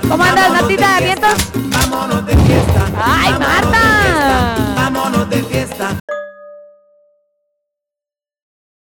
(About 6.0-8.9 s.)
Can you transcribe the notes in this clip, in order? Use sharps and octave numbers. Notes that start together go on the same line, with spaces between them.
D5 D#6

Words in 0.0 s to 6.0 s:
¿Cómo andas, de Martita? fiesta, ¿Vientos? Vámonos de fiesta. ¡Ay, Marta! de fiesta, Vámonos de fiesta.